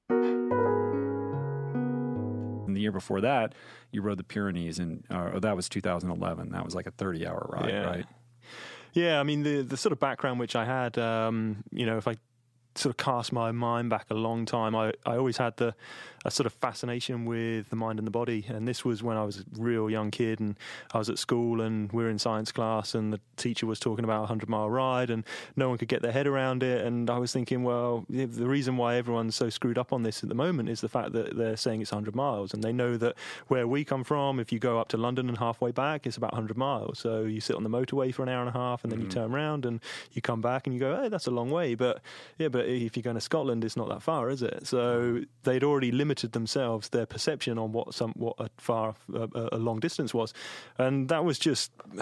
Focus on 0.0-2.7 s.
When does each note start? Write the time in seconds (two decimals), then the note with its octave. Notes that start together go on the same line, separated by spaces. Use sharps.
0.10 B3 F#4 A#4
0.51 G#2 B4
0.58 A#4
0.65 G#4 B4
0.93 C#4
1.33 C#3
1.75 B3
2.16 G#2